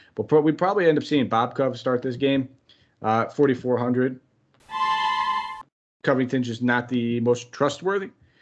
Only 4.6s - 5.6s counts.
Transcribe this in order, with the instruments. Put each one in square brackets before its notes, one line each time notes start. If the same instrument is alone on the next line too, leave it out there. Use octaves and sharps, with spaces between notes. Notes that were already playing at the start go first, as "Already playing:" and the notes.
[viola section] A5 B5 C6